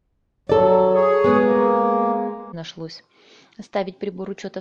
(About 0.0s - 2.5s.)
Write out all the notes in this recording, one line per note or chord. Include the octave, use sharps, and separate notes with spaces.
F#3 A4 D5
G#4 C#5
G#3 B3
A#3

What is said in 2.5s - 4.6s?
нашлось. Ставить прибор учета